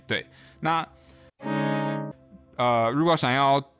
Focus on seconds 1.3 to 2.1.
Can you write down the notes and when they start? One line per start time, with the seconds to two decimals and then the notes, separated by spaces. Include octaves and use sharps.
1.42 D3 G#3 C#4 D#4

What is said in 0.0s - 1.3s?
对，那